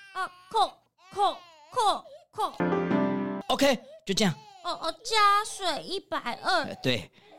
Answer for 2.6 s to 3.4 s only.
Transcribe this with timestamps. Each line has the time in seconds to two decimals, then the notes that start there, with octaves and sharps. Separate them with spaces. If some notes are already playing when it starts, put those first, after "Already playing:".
Already playing: F2 F3 D4 F4
2.72 G4
2.90 C3 G3 D4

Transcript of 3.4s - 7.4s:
OK，就这样。哦哦，加水一百二。对。